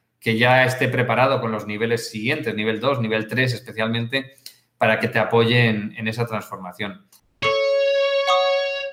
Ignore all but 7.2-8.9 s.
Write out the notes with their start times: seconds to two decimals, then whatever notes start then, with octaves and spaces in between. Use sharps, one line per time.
7.43 A4 C#5 C#6
8.27 F#5 C#6 D#6